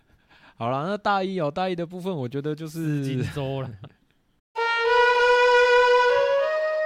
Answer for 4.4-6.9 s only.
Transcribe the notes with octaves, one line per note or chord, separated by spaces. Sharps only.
A#4
B4
B4
C#5
D#5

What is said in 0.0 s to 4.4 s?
好了，那大一哦，大一的部分，我觉得就是金州了。